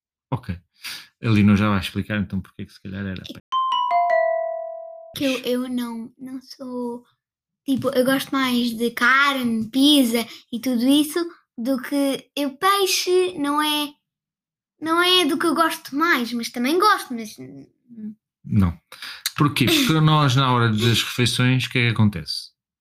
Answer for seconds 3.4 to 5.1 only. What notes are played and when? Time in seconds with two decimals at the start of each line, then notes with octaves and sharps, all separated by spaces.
3.52 C6
3.72 B5
3.91 F5
4.10 E5